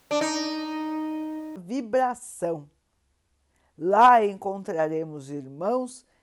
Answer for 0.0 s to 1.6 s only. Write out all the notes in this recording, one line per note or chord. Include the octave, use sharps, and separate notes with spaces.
D4
D#4